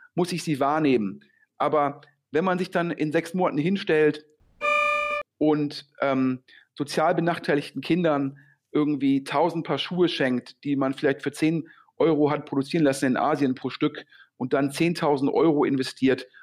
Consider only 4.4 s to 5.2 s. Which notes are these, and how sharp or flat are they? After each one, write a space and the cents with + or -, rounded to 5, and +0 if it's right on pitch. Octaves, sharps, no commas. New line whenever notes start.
D5 +0 D6 +45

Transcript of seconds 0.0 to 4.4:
muss ich sie wahrnehmen. Aber wenn man sich dann in sechs Monaten hinstellt